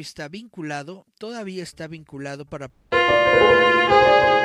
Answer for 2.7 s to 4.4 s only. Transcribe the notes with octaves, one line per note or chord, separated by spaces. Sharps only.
F4 B4
D5
C5
B4
G#4
B4
G#4 C5
C5
D5
C5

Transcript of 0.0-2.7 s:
está vinculado, todavía está vinculado para